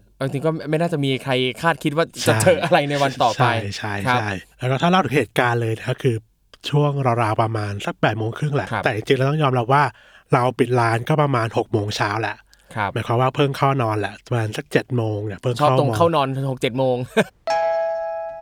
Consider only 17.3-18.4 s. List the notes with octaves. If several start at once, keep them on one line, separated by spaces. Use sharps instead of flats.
E5 G#5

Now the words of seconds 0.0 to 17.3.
จริงก็ไม่น่าจะมีใครคาดคิดว่าจะใช่เจออะไรในวันต่อไป ใช่ใช่ครับใช่แล้วก็ถ้าเล่าถึงเหตุการณ์เลยก็คือช่วงราวๆประมาณสักแปดโมงครึ่งแหละครับแต่จริงๆเราต้องยอมรับว่าเราปิดร้านก็ประมาณหกโมงเช้าแหละครับหมายความว่าเพิ่งเข้านอนแหละประมาณสักเจ็ดโมงเนี่ยเพิ่งชอบเข้าตรงนอนเข้านอนหกเจ็ดโมง